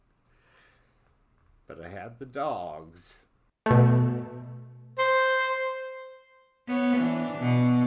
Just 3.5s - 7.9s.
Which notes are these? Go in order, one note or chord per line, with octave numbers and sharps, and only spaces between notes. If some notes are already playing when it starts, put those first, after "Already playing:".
B2 A3
C5
B3 C#5
E3 D4
B2